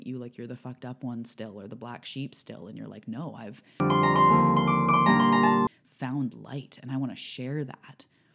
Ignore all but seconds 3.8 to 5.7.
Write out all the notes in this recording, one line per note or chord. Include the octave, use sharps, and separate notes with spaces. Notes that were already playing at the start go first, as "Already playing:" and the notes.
Already playing: F2 D3 G3 D4 D6
C6
A#5
C6
D#2 D3 F3
C6
D6
C6 D6
A#2 G3 D4 A#5
C6
A#5
A5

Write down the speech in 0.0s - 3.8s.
at you like you're the fucked up one still or the black sheep still. And you're like, no, I've